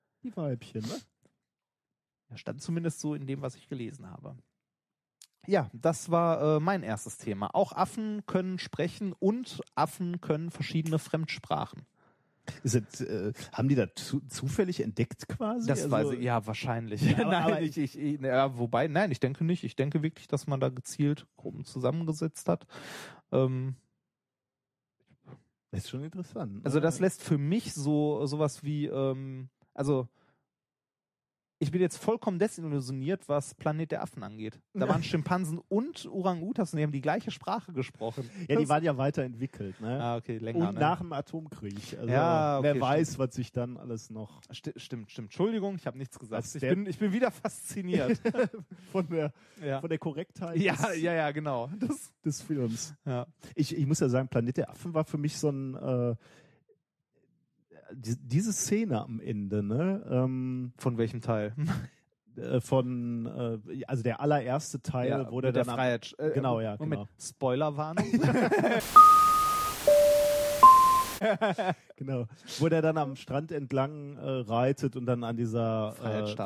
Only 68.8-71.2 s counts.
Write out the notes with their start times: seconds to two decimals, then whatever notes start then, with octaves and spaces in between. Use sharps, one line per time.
68.96 D#6
69.87 D5
70.63 C6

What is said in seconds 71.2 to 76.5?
genau, wo der dann am Strand entlang äh, reitet und dann an dieser Freiheitsstatue.